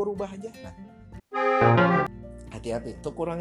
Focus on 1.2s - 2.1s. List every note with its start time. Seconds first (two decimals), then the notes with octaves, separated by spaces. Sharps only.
1.34 C4 G#4
1.61 A#2
1.77 F3 C#4
1.89 D2 G4